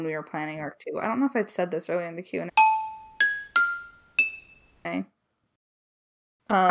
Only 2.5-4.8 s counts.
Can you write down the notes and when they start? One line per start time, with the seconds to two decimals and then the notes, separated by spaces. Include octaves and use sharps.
2.57 A5
3.20 G#6
3.56 F6
4.19 E7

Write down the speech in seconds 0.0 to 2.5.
we were planning arc two. I don't know if I've said this earlier in the Q and